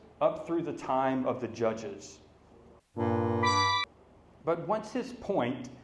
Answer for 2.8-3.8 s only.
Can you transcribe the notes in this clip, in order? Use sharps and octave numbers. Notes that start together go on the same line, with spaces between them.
G2 A#2
B5 D6 B6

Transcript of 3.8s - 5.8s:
But what's his point